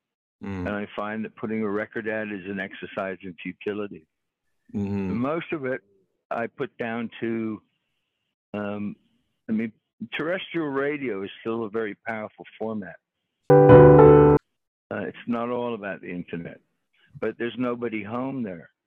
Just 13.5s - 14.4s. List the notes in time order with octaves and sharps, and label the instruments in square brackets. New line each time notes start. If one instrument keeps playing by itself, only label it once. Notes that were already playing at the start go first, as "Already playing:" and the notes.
Already playing: [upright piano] D3 G4 B4
D2 D3 B4
A4